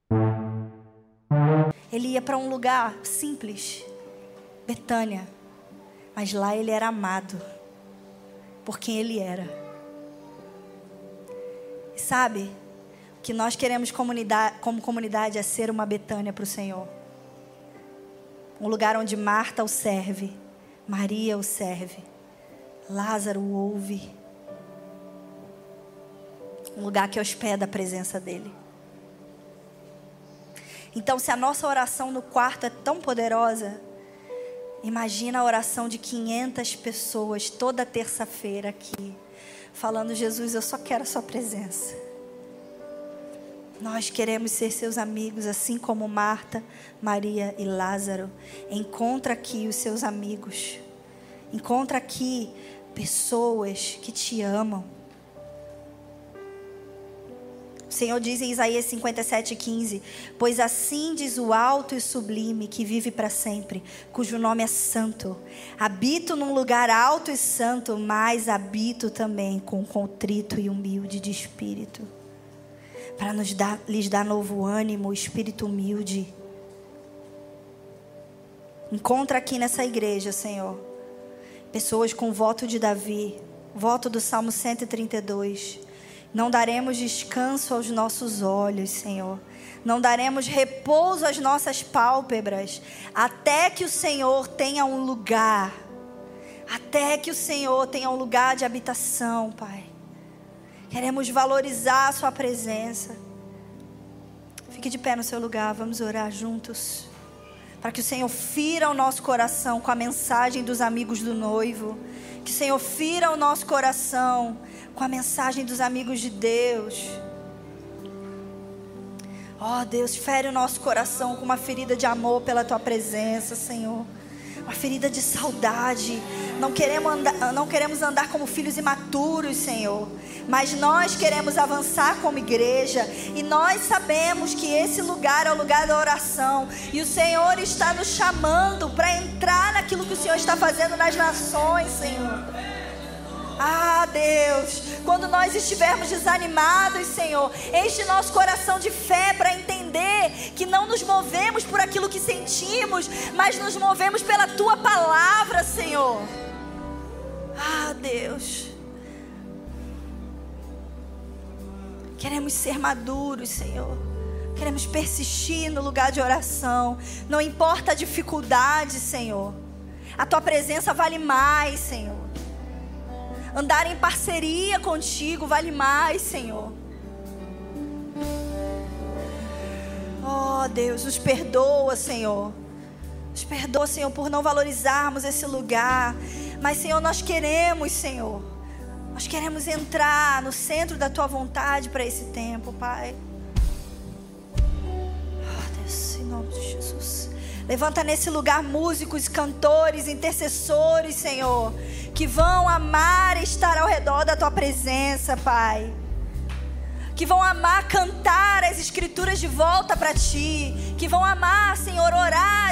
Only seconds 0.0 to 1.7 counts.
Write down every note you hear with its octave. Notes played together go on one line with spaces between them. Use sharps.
A2
D3
D#3